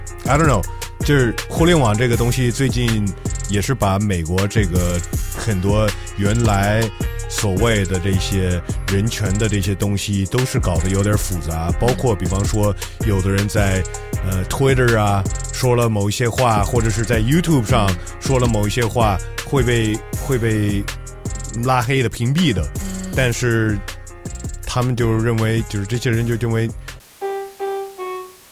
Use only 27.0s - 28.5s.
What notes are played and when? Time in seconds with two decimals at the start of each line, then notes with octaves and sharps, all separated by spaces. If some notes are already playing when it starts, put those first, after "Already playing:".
27.22 G4
27.60 G4
27.99 F#4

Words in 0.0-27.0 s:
I don't know，就是互联网这个东西最近也是把美国这个很多原来所谓的这些人权的这些东西，都是搞得有点复杂。包括比方说，有的人在 呃 Twitter 啊说了某一些话，或者是在 YouTube 上 说了某一些话，会被会被拉黑的、屏蔽的。但是他们就认为，就是这些人就认为，